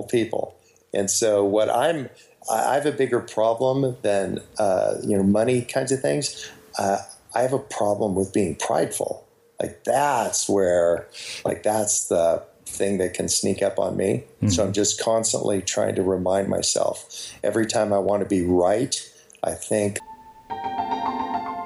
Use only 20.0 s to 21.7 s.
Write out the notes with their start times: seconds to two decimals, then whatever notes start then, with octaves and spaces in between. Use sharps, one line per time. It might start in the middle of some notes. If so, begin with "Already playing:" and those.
Already playing: A5
20.50 G5 A#5
20.64 G5 A#5
20.78 F5 A5
20.91 G5 A#5
21.06 A5 C6
21.19 G5 A#5
21.34 F5 A5
21.46 C6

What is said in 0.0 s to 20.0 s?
people. And so, what I'm, I have a bigger problem than uh, you know money kinds of things. Uh, I have a problem with being prideful. Like that's where, like that's the thing that can sneak up on me. Mm-hmm. So I'm just constantly trying to remind myself every time I want to be right I think